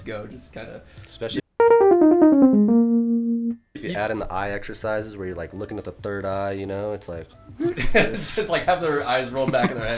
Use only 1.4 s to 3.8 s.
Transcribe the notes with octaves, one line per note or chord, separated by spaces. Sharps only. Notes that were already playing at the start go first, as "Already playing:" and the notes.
A#4
A#4
G4
F4
D#4
F4
D#4
C#4
C4
G#3
A#3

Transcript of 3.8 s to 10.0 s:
if you You- add in the eye exercises where you're like looking at the third eye, you know, it's like it's just like have their eyes rolled back in their